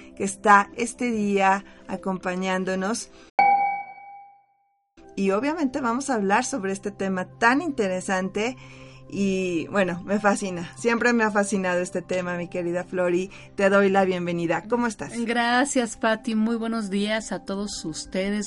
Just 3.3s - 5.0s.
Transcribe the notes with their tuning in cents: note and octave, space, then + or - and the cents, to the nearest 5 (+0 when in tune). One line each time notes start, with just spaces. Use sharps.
G5 +35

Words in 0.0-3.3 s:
que está este día acompañándonos.